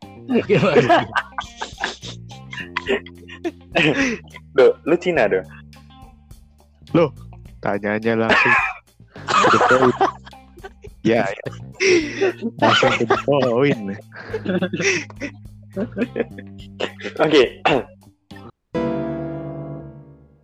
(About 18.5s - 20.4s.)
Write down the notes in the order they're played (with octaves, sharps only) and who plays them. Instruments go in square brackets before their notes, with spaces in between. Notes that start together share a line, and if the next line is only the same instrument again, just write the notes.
[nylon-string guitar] D2 C#3 G3 A#3 E4 B4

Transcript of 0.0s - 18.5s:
Gimana? Do, lu Cina dong. Tanya aja langsung. Ya, ya. Langsung ke the point. Oke.